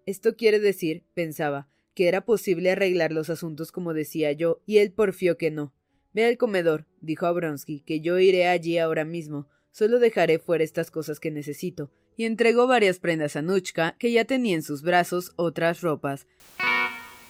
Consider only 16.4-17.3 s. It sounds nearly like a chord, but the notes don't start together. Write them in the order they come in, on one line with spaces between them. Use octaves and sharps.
F#4 B3 A#4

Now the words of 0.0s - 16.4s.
Esto quiere decir, pensaba, que era posible arreglar los asuntos como decía yo, y él porfió que no. Ve al comedor, dijo a Bronsky, que yo iré allí ahora mismo. Solo dejaré fuera estas cosas que necesito. Y entregó varias prendas a Nuchka, que ya tenía en sus brazos otras ropas.